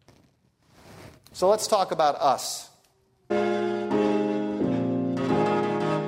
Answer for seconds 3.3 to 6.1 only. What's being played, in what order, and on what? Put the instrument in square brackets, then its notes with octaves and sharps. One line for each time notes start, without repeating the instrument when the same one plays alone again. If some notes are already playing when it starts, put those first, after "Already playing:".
Already playing: [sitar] A#2 [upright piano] G#3 F4 G#4
[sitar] C3 [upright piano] G#3 D#4 G#4
[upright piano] A#2 F3 C4
[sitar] C3
[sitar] A#2 D#3 [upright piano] G#3 F4 G#4
[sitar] A#2 D#3
A#2 D#3
A#2 D#3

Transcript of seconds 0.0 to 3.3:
So let's talk about us.